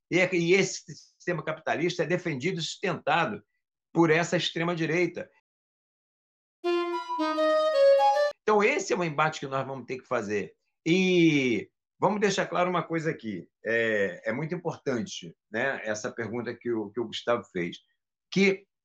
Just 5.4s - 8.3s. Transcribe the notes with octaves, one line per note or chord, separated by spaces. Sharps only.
F4
B5
D#4
D#5
C#5
G#5
D5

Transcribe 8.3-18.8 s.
Então, esse é o embate que nós vamos ter que fazer. E vamos deixar claro uma coisa aqui: é, é muito importante né, essa pergunta que o, que o Gustavo fez, que